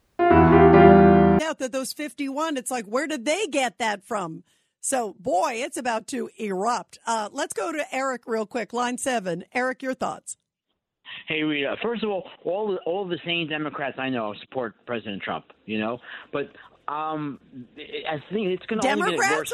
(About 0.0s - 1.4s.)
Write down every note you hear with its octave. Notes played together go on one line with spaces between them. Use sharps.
F4
E2 E4 F#4
F4 G4
G3 F4 G4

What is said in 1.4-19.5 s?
out that those 51, it's like, where did they get that from? So, boy, it's about to erupt. Uh, let's go to Eric real quick. Line seven. Eric, your thoughts. Hey Rita, first of all, all the, all the sane Democrats I know support President Trump. You know, but um, I think it's going to only get Democrats